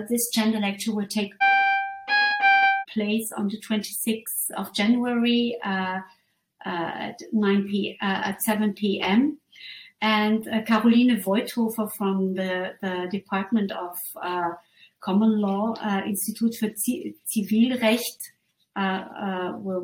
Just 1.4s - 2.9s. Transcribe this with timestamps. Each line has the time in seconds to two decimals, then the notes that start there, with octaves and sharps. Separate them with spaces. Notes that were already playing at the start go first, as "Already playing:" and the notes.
Already playing: G5
2.09 G#5
2.41 G5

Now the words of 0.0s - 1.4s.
this gender lecture will take